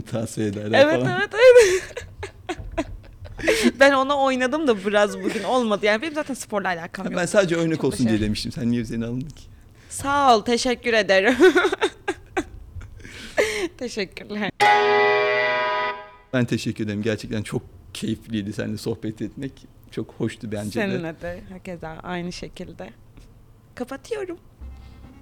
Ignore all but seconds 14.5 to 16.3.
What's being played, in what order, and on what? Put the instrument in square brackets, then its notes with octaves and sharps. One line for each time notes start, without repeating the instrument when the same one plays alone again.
[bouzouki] G#4 F#5 [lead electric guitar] B4 D#5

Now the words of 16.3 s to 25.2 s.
Ben teşekkür ederim. Gerçekten çok keyifliydi seninle sohbet etmek. Çok hoştu bence de. Seninle de hakeza aynı şekilde. Kapatıyorum.